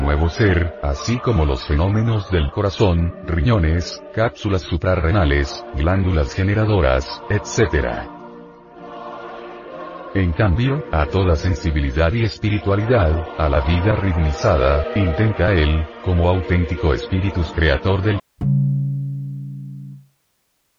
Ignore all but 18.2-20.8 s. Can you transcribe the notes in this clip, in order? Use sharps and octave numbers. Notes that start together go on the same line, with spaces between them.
C#3 G3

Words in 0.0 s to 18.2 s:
nuevo ser, así como los fenómenos del corazón, riñones, cápsulas suprarrenales, glándulas generadoras, etc. En cambio, a toda sensibilidad y espiritualidad, a la vida ritmizada, intenta él, como auténtico espíritus creador del